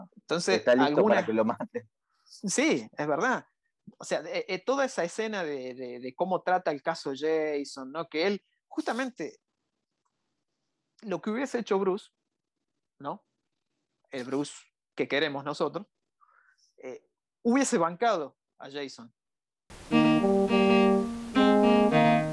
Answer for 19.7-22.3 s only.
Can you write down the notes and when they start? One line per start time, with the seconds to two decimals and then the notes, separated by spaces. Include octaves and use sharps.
19.91 D#3 A#3
20.20 G3
20.49 G3 A#3
21.35 G#3 C4
21.63 A#3
21.92 D#3 A#3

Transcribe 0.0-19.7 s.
Entonces, está listo para que lo maten. Sí, es verdad o sea, eh, toda esa escena de, cómo trata el caso Jason, ¿no? Que él, justamente, lo que hubiese hecho Bruce, ¿no? El Bruce que queremos nosotros, eh, hubiese bancado a Jason.